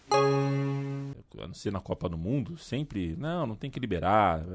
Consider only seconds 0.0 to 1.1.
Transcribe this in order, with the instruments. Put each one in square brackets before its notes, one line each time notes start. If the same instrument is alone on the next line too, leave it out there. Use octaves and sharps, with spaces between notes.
[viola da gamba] C#3 [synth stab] G#4 C#5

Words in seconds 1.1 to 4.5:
a não ser na Copa do Mundo, sempre, não, não tem que liberar.